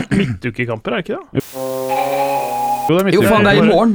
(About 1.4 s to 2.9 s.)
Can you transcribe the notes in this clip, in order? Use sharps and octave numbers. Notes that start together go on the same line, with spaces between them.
C3
G#5
C#3 G5
G5
G#5
B2